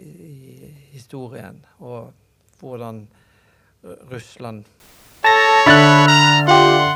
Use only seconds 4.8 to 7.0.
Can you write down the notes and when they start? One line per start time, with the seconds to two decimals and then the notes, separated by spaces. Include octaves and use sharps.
5.24 A4 C#5 A5 A#6
5.66 D3 A4 E5 B5 F#6 A6
6.08 A#5 F6
6.48 F4 G4 F#5 C6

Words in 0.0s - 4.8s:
i, historien, og hvordan Russland